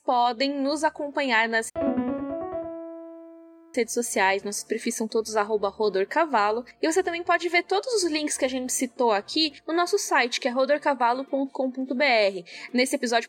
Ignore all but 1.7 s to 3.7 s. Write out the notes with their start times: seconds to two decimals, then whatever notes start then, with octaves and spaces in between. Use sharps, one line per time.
1.76 E4
1.81 C#4
1.87 B3
1.97 B3
2.08 C#4
2.18 C#4
2.30 E4
2.41 F#4
2.52 E4
2.62 E4